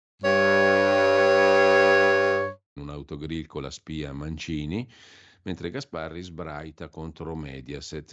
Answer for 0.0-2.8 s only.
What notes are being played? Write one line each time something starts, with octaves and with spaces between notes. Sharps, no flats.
G2 C#5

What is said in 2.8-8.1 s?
un autogrill con la spia Mancini, mentre Gasparri sbraita contro Mediaset.